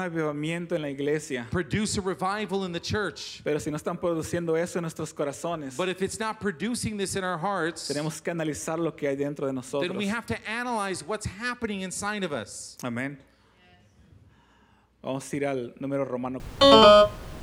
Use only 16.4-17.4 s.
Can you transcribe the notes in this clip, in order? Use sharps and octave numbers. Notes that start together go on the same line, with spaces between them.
C#4
A3
G#3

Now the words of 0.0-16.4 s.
avivamiento en la iglesia. produce a revival in the church. Pero si no están produciendo eso en nuestros corazones, But if it's not producing this in our hearts, tenemos que analizar lo que hay dentro de nosotros. then we have to analyze what's happening inside of us. Amén. Vamos a ir al número romano